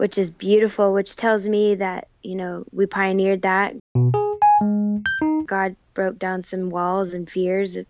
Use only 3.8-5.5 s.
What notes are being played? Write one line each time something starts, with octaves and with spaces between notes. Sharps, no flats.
B2
G#4
G#5
G#3
G6
D#4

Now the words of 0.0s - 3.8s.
which is beautiful, which tells me that, you know, we pioneered that.